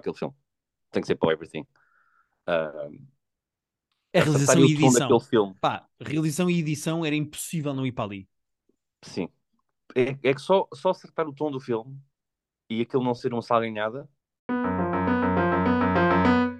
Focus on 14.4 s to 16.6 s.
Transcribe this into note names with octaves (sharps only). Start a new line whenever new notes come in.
B3
F#2
F3
F#2
B3
F#2
F3
F#2
B3
F#2
F3
F#2
B3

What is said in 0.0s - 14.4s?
aquele filme. Tem que ser para o Everything. Ah, A realização e edição. filme. Pá, realização e edição era impossível não ir para ali. Sim. É, é que só, só acertar o tom do filme e aquilo não ser uma salganhada